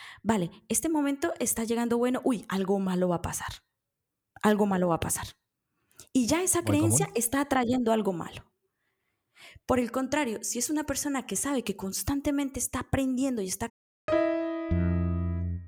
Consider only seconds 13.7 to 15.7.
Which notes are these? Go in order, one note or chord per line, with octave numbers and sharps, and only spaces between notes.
E4 D#5
F2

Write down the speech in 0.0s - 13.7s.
vale, este momento está llegando bueno, uy, algo malo va a pasar, algo malo va a pasar. Y ya esa creencia está atrayendo algo malo. Por el contrario, si es una persona que sabe que constantemente está aprendiendo y está